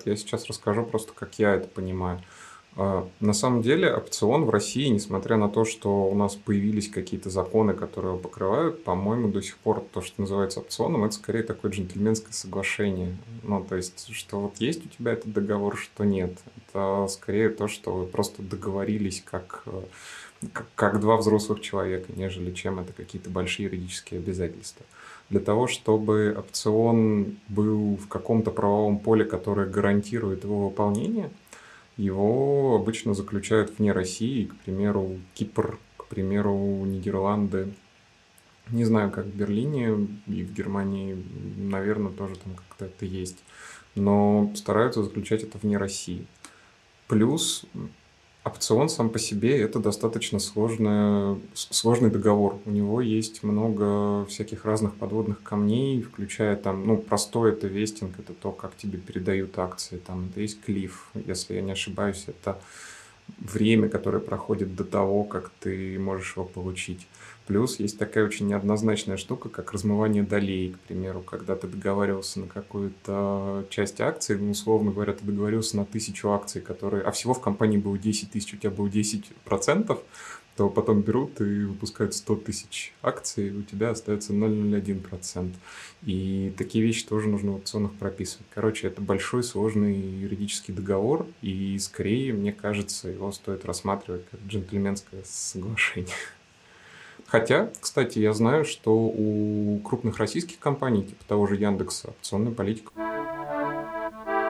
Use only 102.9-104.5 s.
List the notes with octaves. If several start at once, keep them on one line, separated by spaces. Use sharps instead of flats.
A3 E4
D3
D3
A3 D4
D3 E4
A3
A3
A3
A3 E4 G4